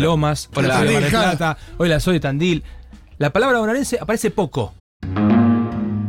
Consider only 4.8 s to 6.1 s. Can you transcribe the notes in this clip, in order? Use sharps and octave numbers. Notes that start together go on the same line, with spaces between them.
F#2
G#2
A#2
G#2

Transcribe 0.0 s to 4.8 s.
Lomas. Hola, Claro. soy de Mar del. Plata. Hola, soy de Tandil. La palabra bonaerense aparece poco.